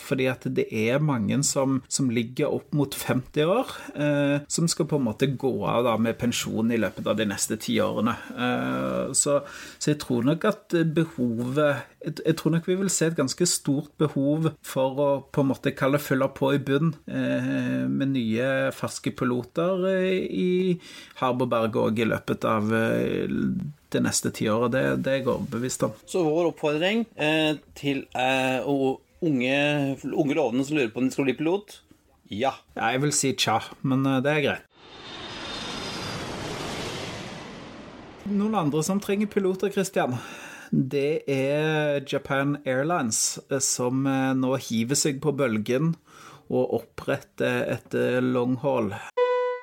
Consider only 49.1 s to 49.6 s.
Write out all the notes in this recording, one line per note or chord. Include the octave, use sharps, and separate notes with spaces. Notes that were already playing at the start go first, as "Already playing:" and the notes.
B4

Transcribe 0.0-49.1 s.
Fordi at det er mange som, som ligger opp mot 50 år, eh, som skal på en måte gå av da, med pensjon i løpet av de neste ti årene. Eh, så, så, jeg tror nok at behovet jeg, tror nok vi vil se et ganske stort behov for å på en måte kalle følge på i bunn eh, med nye, ferske piloter eh, i Harboberg òg i løpet av eh, det neste tiåret. Det, det er jeg overbevist om. Så vår oppfordring eh, til eh, unge, unge lovende som lurer på om de skal bli pilot ja. ja. Jeg vil si tja, men det er greit. Noen andre som trenger piloter, Christian? Det er Japan Airlines, eh, som eh, nå hiver seg på bølgen og opprette et longhall, longhaul,